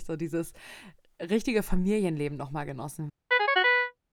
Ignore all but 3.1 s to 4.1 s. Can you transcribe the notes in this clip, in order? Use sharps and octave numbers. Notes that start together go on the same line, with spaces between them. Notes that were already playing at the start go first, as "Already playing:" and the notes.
B4
G#4
C#5
F#4
B4